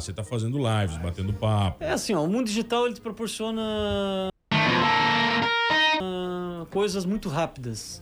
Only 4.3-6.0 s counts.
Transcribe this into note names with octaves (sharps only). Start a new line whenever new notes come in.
D#3 A3
F2 B2
A#3 A4
A#4
D#4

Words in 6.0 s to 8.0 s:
coisas muito rápidas.